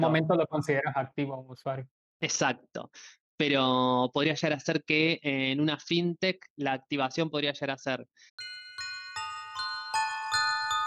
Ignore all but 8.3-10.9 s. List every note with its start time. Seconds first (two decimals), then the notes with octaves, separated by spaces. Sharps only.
8.39 F#6 C7 D#7 F#7
8.78 C#6 F#6 A#6 D#7
9.16 A5 D#6 A#6 F7
9.55 C6 D#6 F#6
9.94 A5 C#6 F#6 A6 D#7
10.32 D#6 F#6 A6 D#7
10.71 D#6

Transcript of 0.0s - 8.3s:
momento lo consideras activo un usuario? Exacto. Pero podría llegar a ser que en una fintech la activación podría llegar a ser